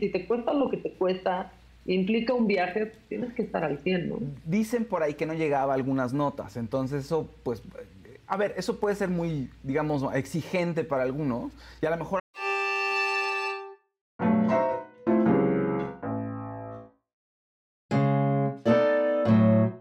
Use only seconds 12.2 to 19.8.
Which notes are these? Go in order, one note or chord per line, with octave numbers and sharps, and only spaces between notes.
G4 A5
G2 B2 F#3 A3
D#4 F#4 C5 E5 A#5 C6
B4
A3 C4 E4 F4
C#2 C3 E3 F#3 G#3
A1
C#3 G#3
B3 D#4 A4 D5
A2 F#3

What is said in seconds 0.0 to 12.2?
si te cuesta lo que te cuesta, implica un viaje, tienes que estar al 100, ¿no? Dicen por ahí que no llegaba algunas notas, entonces eso, pues, a ver, eso puede ser muy, digamos, exigente para algunos y a lo mejor